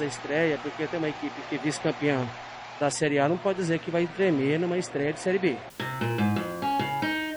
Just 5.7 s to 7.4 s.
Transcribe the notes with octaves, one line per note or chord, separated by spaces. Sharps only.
C3
A#2
G#2
F2
C#4
C#3
D#4